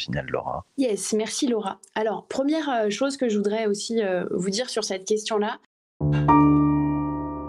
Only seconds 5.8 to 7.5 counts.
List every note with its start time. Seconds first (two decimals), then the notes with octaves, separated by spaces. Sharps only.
6.01 D2
6.28 D3 A#5 D6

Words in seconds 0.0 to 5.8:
signale Laura. Yes, merci Laura. Alors, première euh, chose que je voudrais aussi euh, vous dire sur cette question-là,